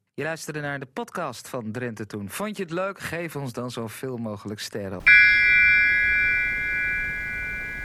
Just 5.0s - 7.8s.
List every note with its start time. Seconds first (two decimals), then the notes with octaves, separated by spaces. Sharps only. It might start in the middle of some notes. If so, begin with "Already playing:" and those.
5.07 F#6 G#6 B6 C7 D7